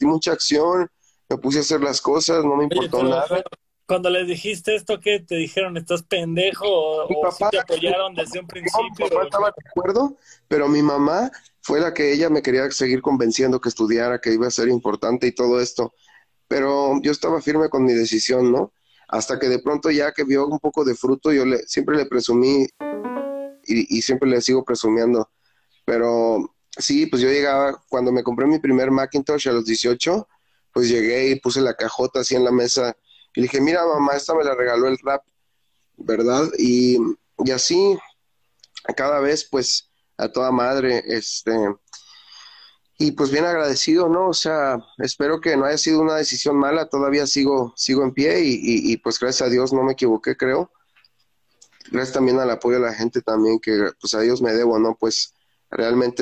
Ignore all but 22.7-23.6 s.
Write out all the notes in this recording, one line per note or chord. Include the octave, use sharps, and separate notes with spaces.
D4
G#3
B3
C#4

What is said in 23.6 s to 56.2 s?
y, y siempre le sigo presumiendo. Pero sí, pues yo llegaba, cuando me compré mi primer Macintosh a los 18, pues llegué y puse la cajota así en la mesa y dije, mira mamá, esta me la regaló el rap, ¿verdad? Y, y así, cada vez pues a toda madre, este, y pues bien agradecido, ¿no? O sea, espero que no haya sido una decisión mala, todavía sigo, sigo en pie y, y, y, pues gracias a Dios no me equivoqué, creo. Gracias también al apoyo de la gente también, que pues a Dios me debo, ¿no? Pues realmente